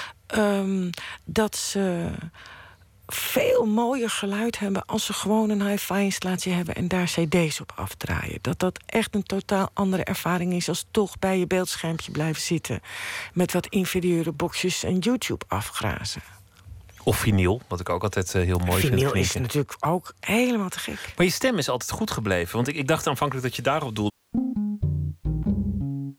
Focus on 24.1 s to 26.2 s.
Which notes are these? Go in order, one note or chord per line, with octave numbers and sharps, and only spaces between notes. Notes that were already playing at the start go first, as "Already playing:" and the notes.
A#3 C4
G#3
F2 D3
A#1 D#3
B1 F2 G3 G#3
C#3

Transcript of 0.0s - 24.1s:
um, dat ze veel mooier geluid hebben als ze gewoon een hi-fi installatie hebben en daar cd's op afdraaien. Dat dat echt een totaal andere ervaring is als toch bij je beeldschermpje blijven zitten met wat inferieure boxjes en YouTube afgrazen. Of vinyl, wat ik ook altijd eh, heel mooi vind. Vinyl is natuurlijk ook helemaal te gek. Maar je stem is altijd goed gebleven. Want ik, ik dacht aanvankelijk dat je daarop doelde.